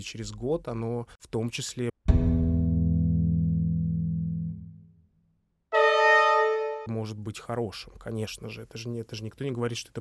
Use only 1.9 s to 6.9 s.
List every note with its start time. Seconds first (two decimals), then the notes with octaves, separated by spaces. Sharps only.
2.08 E2 G#2
5.74 A4 D5 D#5